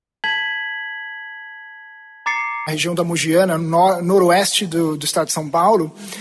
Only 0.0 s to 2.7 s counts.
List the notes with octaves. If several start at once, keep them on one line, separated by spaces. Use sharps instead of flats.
A5 G#6 B6 F#7
A#5 D6 A6 C7 C#7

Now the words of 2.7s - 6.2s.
região da Mogiana, no, noroeste do, do estado de São Paulo,